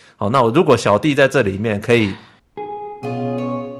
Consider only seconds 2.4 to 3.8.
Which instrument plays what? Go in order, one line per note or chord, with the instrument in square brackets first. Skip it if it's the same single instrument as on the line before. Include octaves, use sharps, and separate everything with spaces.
[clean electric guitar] G#4
[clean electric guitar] B2 [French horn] C#4 [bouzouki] F4 G#4
[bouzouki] C#5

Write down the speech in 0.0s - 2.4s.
好，那我如果小弟在这里面可以